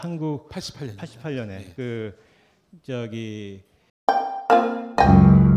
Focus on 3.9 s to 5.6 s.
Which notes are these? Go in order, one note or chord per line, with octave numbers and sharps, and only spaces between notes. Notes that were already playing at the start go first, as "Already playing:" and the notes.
G5
A#3 C4 F4
C#2 F#2 D#5 G5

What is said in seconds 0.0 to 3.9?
한국 88년. 88년에 네. 그 저기